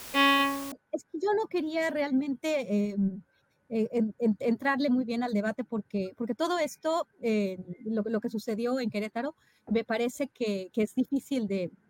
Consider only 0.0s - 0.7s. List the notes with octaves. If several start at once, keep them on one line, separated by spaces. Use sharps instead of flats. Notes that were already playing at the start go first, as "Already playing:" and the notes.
C#4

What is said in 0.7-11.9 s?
es que yo no quería realmente em, eh, entrarle muy bien al debate porque, porque todo esto, eh, lo, lo, que sucedió en Querétaro, me parece que, que es difícil de,